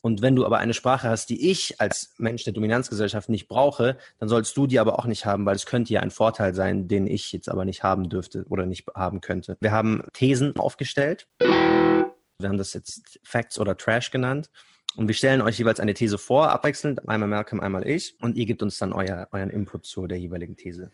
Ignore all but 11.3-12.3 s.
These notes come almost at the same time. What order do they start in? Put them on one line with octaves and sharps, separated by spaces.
B4 F#4 E4 G5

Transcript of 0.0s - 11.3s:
Und wenn du aber eine Sprache hast, die ich als Mensch der Dominanzgesellschaft nicht brauche, dann sollst du die aber auch nicht haben, weil es könnte ja ein Vorteil sein, den ich jetzt aber nicht haben dürfte oder nicht haben könnte. Wir haben Thesen aufgestellt.